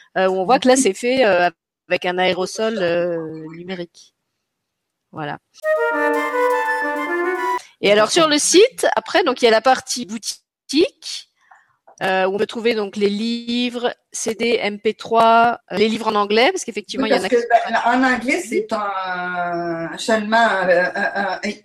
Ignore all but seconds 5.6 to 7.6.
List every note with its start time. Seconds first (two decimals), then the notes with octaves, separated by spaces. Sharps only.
5.63 D#5
5.77 A#4
5.93 D4
6.15 C6
6.32 B4
6.51 A5
6.67 A6
6.83 D4
6.97 C6
7.08 F4
7.24 F#4
7.36 B5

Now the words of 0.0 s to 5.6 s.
où on voit que là c'est fait avec un aérosol numérique. Voilà.